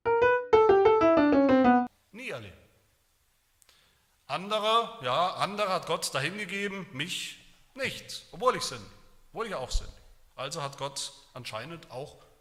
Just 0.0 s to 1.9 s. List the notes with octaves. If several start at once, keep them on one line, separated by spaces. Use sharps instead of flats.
A#4
B4
A4
G4
A4
E4
D4
C#4
C4
B3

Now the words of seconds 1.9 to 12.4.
nie erleben. Andere, ja, andere hat Gott dahingegeben, mich nicht, obwohl ich sünde, obwohl ich auch sünde. Also hat Gott anscheinend auch